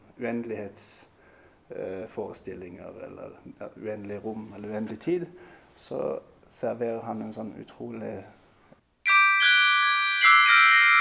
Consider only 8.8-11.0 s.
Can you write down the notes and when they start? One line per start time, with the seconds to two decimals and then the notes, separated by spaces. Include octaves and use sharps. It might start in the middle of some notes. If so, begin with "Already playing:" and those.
9.06 D6 G6 B6 D7
9.40 F#6 G#6 G7
9.83 G#6
10.21 D6 E6 F#6 B6 C7 F#7
10.46 F6 G6 A#6 D7 D#7
10.72 A#6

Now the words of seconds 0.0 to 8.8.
uendelighetsforestillinger eh, eller ja, uendelig rom eller uendelig tid, så serverer han en sånn utrolig